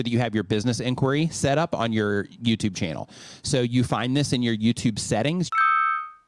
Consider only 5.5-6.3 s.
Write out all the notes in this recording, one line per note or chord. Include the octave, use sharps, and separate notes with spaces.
D#6 E6 G6 C#7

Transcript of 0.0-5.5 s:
that you have your business inquiry set up on your YouTube channel. So you find this in your YouTube settings.